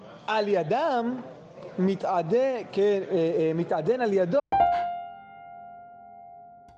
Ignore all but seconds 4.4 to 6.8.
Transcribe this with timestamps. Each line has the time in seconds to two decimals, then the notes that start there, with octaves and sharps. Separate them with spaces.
4.52 G5
4.60 F5